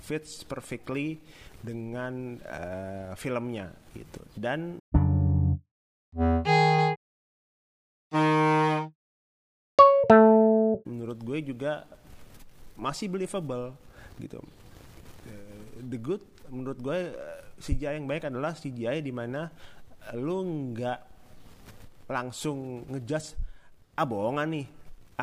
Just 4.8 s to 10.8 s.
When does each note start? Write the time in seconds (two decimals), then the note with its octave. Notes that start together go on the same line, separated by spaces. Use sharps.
4.94 F2 C#3 F#3 D4
6.15 E2
6.46 D#3 G#4
8.14 D#3
9.79 C#5
10.10 A3